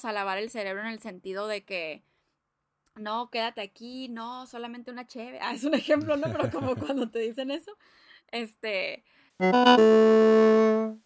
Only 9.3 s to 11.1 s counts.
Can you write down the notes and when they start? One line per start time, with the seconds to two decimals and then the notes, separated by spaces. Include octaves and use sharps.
9.41 F#3
9.52 B3
9.65 B3
9.77 A3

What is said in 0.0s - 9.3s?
sea, lavar el cerebro en el sentido de que no, quédate aquí, no, solamente una cheve. Ah, es un ejemplo, ¿no? Pero como cuando te dicen eso, este,